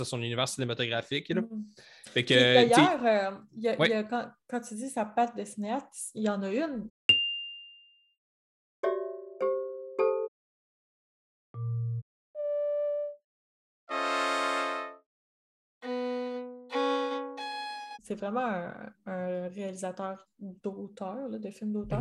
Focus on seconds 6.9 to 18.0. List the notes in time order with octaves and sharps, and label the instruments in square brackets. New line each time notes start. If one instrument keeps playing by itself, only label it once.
[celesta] F7
[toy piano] F#4 G4 C#5 D5 E5
G4 C5
G4 A4 C5 A5
[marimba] A#2
[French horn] D5
[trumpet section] C#4 F4 A4 C5 D#5 E5
[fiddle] B3
C#4 B4
G#5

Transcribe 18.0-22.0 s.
C'est vraiment un, un réalisateur d'auteur, là, de films d'auteur.